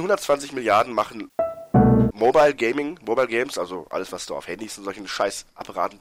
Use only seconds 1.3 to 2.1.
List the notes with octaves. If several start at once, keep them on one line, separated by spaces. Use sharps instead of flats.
E5
C2 B2 A3 F#5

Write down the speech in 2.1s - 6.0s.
Mobile Gaming, Mobile Games, also alles, was du auf Handys und solchen Scheißapparaten